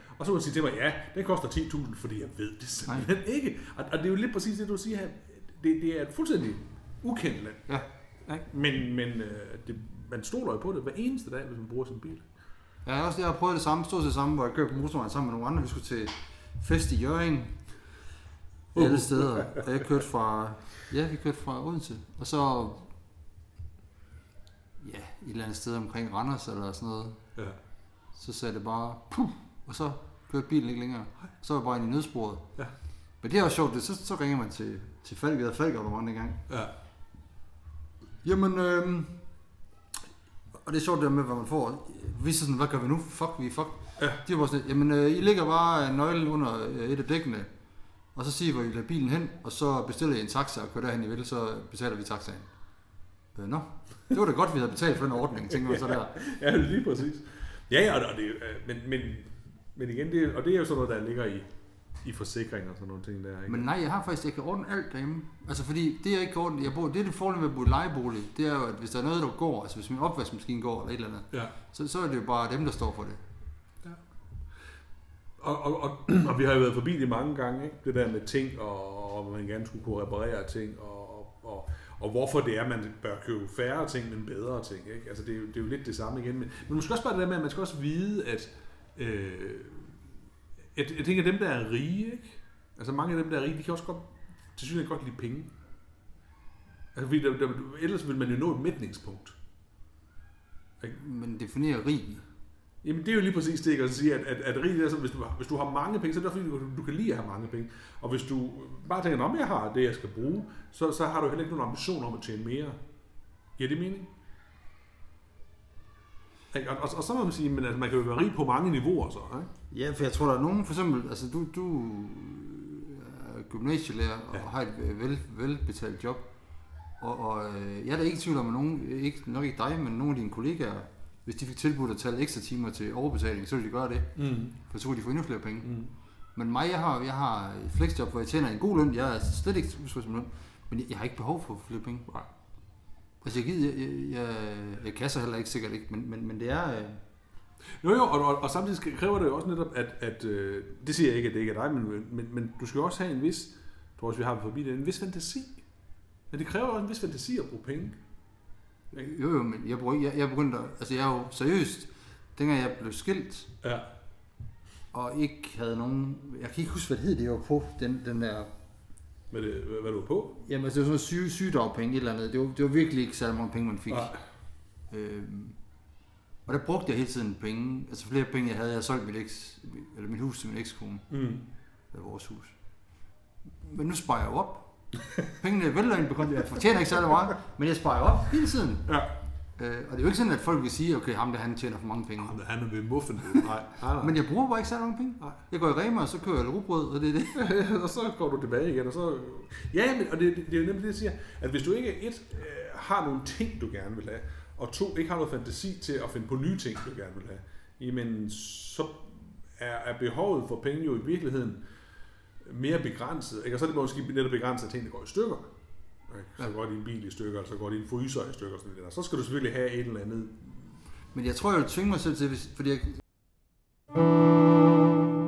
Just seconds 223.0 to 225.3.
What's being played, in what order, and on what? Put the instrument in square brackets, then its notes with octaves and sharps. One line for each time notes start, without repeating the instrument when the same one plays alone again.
[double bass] E3 D4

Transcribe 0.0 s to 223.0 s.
og så ville han sige til mig, ja, den koster 10.000, fordi jeg ved det simpelthen Nej. ikke. Og, og, det er jo lidt præcis det, du siger her. Det, det er et fuldstændig ukendt land. ja. Ikke? Men, men øh, det, man stoler jo på det hver eneste dag, hvis man bruger sin bil. Jeg har også jeg har prøvet det samme, stort set samme, hvor jeg kørte på motorvejen sammen med nogle andre. Vi skulle til fest i Jørgen. Alle steder. Og jeg kørte fra, ja, vi kørte fra Odense. Og så, ja, et eller andet sted omkring Randers eller sådan noget. Ja. Så sagde det bare, puh, og så kørte bilen ikke længere. Så var jeg bare inde i nødsporet. Ja. Men det er også sjovt, det, så, så ringer man til, til Falk, vi havde Falk abonnement dengang. Ja. Jamen, øhm, og det er sjovt det med, hvad man får. Vi så sådan, hvad gør vi nu? Fuck, vi er fuck. Ja. De var bare sådan, jamen, øh, I lægger bare nøglen under øh, et af dækkene, og så siger vi, hvor I lader bilen hen, og så bestiller I en taxa og kører derhen, I vil, så betaler vi taxaen. Øh, nå, det var da godt, vi havde betalt for den ordning, tænker man så der. Ja, lige præcis. Ja, ja, og det, øh, men, men, men igen, det, og det er jo sådan noget, der ligger i, i forsikring og sådan nogle ting der. Ikke? Men nej, jeg har faktisk, jeg kan ordne alt derhjemme. Altså fordi, det jeg ikke ordne, jeg bor, det er det fordel med at bo i lejebolig, det er jo, at hvis der er noget, der går, altså hvis min opvaskemaskine går, eller et eller andet, ja. så, så er det jo bare dem, der står for det. Og, og, og, og vi har jo været forbi det mange gange, ikke? det der med ting, og, og man gerne skulle kunne reparere ting, og, og, og, og hvorfor det er, at man bør købe færre ting, men bedre ting. Ikke? Altså, det, er jo, det er jo lidt det samme igen. Men, men måske også bare det der med, at man skal også vide, at øh, jeg, jeg tænker, at dem, der er rige, ikke? altså mange af dem, der er rige, de kan også godt, til synes godt lide penge. Altså, fordi der, der, ellers vil man jo nå et mætningspunkt. Men definerer rig. Jamen det er jo lige præcis det, jeg kan sige, at, at, at rig er sådan, hvis du, hvis du har mange penge, så er det fordi, du, du kan lide at have mange penge. Og hvis du bare tænker, om jeg har det, jeg skal bruge, så, så har du heller ikke nogen ambition om at tjene mere. Giver det mening? Ikke? Og, og, og så må man sige, men altså, man kan jo være rig på mange niveauer så, ikke? Ja, for jeg tror, der er nogen, for eksempel, altså du, du er gymnasielærer og Ja. har et vel, velbetalt job. Og, og øh, jeg er da ikke i tvivl om, at nogen, ikke, nok ikke dig, men nogle af dine kollegaer, hvis de fik tilbudt at tage ekstra timer til overbetaling, så ville de gøre det. Mm. For så kunne de få endnu flere penge. Mm. Men mig, jeg har, jeg har et flexjob, hvor jeg tjener en god løn. Jeg er slet ikke utilfreds med løn. Men jeg, jeg har ikke behov for flere penge. Nej. Altså jeg, gider, jeg, jeg, jeg, jeg kasser heller ikke sikkert ikke, men, men, men det er... Øh, Jo, jo, og, og, og samtidig kræver det jo også netop, at, at øh, det siger jeg ikke, at det ikke er dig, men, men, men du skal også have en vis, tror også, vi har forbi det, en vis fantasi. Men det kræver også en vis fantasi at bruge penge. Jo jo, men jeg, bruger, jeg, jeg begyndte at, Altså jeg er jo seriøst, dengang jeg blev skilt, Ja. og ikke havde nogen... Jeg kan ikke huske, hvad det hed, det jeg var på. Den, den der... Hvad, det, hvad, hvad du på? Jamen, altså, det var sådan syge, sygedagpenge, et eller andet. Det var, det var virkelig ikke særlig mange penge, man fik. Nej. Øhm, og der brugte jeg hele tiden penge. Altså flere penge, jeg havde. Jeg solgt mit, eks, eller mit hus til min ekskone. Mm. Eller vores hus. Men nu sparer jeg op. Pengene vælter ind på konto. Jeg fortjener ikke særlig meget, men jeg sparer op hele tiden. Ja. Øh, og det er jo ikke sådan, at folk vil sige, okay, ham der han tjener for mange penge. Jamen, han er ved muffen. Nej, nej, nej. Men jeg bruger bare ikke særlig mange penge. Nej. Jeg går i Rema, og så kører jeg rugbrød, og det er det. og så går du tilbage igen, og så... Ja, men og det, det, det er jo nemlig det, jeg siger, at hvis du ikke et øh, har nogle ting, du gerne vil have, og to ikke har noget fantasi til at finde på nye ting, du gerne vil have, jamen så er, er behovet for penge jo i virkeligheden mere begrænset. Ikke? Og så er det måske netop begrænset af ting, der går i stykker. Ikke? Så Ja. går din bil i stykker, så går din fryser i stykker. og Sådan. Og så skal du selvfølgelig have et eller andet. Men jeg tror, jeg vil tvinge mig selv til, fordi jeg